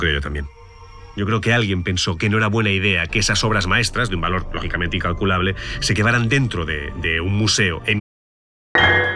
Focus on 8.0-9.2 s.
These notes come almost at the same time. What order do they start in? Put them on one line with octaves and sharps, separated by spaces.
A#6 G7 C7 G#6